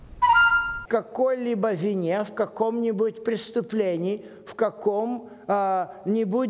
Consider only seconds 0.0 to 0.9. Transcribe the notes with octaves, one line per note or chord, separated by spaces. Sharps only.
B5
A#5
F6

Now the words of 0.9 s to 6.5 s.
какой-либо вине, в каком-нибудь преступлении, в каком-нибудь